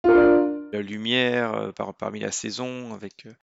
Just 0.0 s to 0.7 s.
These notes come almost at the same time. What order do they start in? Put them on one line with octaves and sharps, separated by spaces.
F4 A#4 D4 D5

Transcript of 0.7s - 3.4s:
la lumière par, parmi la saison, avec